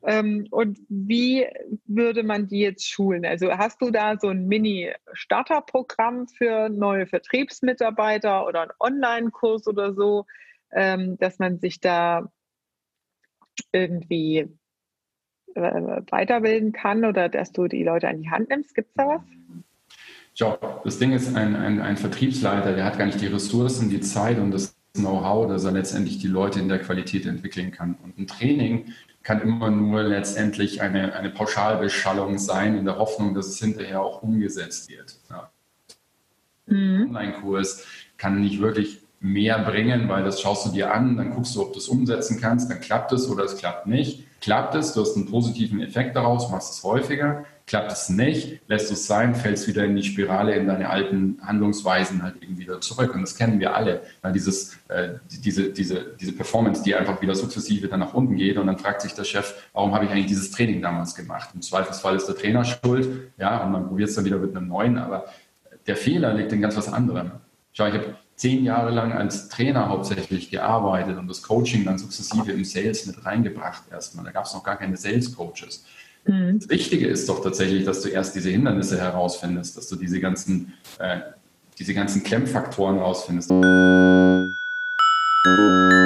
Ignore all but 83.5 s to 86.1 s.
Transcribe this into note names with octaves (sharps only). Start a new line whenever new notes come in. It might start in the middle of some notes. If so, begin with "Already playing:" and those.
Already playing: F#2
F#6
E6
F#2 G#6
G#2
F#2
A6